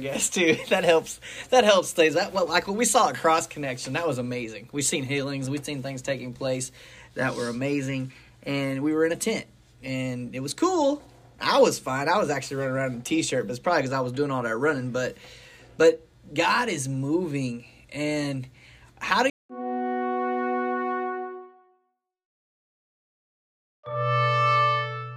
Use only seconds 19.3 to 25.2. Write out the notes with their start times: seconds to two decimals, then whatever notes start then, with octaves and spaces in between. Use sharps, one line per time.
19.51 B3 F#4
23.86 B2 A4 D5